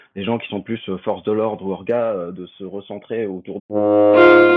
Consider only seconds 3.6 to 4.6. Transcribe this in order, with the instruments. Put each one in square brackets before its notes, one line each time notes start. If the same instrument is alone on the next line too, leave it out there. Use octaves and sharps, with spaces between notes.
[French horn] G#2
[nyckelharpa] F4